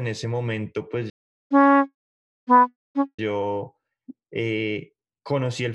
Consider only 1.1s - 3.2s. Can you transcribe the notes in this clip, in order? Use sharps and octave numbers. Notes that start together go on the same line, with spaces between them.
C#4
B3
C#4